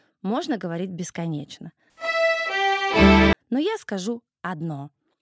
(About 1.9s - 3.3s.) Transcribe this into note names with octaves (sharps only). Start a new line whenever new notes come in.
E5
G4
D2 D3 G3 E4 A4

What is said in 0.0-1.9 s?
можно говорить бесконечно.